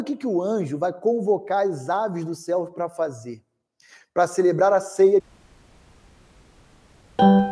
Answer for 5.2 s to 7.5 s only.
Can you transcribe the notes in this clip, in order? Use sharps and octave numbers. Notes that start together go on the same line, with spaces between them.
G3 B4 G5